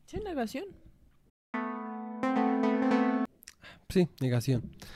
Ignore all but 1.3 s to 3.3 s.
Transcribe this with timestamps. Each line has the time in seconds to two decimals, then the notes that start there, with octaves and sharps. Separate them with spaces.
1.54 A3 B3
2.23 C4
2.36 A3 B3
2.63 A3 B3
2.82 C4
2.91 A3 B3